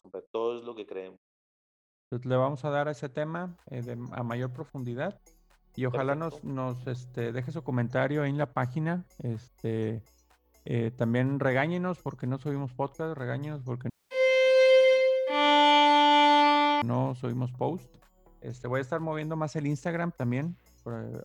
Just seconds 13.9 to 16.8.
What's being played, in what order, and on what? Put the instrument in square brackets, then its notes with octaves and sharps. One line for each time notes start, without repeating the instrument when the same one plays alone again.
[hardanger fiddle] C5
D4